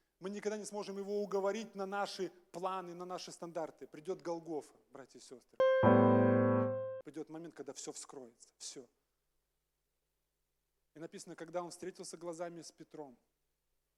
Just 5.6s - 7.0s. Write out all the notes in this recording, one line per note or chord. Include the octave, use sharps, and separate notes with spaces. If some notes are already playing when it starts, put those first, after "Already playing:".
Already playing: C5
A2 G3 B3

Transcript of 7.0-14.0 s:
Придет момент, когда все вскроется. Все. И написано, когда он встретился глазами с Петром,